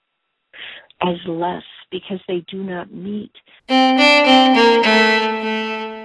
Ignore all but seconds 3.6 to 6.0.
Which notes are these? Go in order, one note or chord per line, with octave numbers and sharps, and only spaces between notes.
C4
D4
C4
A#3
A3
A3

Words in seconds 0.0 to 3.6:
as less because they do not meet